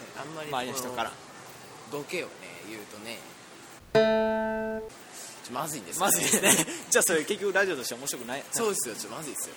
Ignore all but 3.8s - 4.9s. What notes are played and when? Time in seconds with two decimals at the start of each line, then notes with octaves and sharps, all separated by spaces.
3.95 A3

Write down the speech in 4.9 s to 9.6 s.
まずいんですよまずいですね。じゃあそれ結局ラジオとして面白くない？そうですよちょまずいですよ。